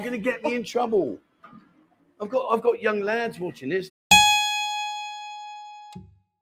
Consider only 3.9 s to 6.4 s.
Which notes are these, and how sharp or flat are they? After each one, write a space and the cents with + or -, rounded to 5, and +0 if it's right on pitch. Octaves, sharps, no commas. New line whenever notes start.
G#5 +15